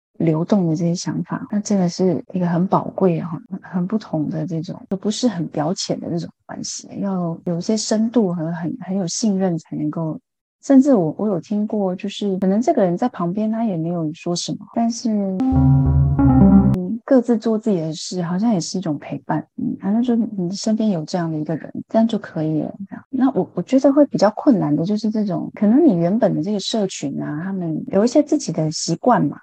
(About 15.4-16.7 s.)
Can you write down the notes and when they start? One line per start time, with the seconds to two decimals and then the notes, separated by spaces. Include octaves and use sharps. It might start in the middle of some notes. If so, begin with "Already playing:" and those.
Already playing: C4
15.52 D#2 C#3
15.85 D#2 C#3
16.18 C#2 C3 C#4
16.29 C4
16.41 G3
16.52 C3 G3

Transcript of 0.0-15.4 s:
流动的这些想法，那真的是一个很宝贵哈，很不同的这种，就不是很表浅的那种关系，要有一些深度和很很有信任才能够。甚至我我有听过，就是可能这个人在旁边，他也没有说什么，但是